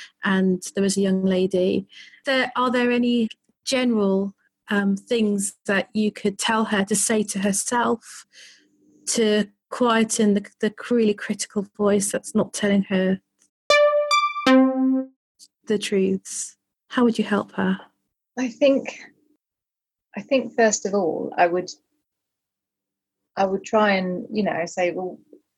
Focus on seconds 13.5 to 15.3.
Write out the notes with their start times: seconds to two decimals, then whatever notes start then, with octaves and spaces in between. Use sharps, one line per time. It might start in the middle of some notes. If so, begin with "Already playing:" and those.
13.70 D5
14.11 D6
14.47 C4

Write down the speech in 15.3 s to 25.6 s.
the truths? How would you help her? I think, I think first of all, I would, I would try and you know say, well,